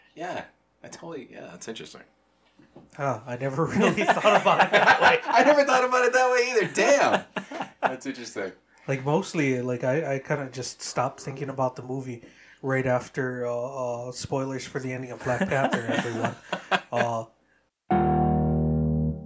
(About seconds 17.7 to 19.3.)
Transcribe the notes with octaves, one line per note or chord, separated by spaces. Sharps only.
D#2 G3 F4 F#5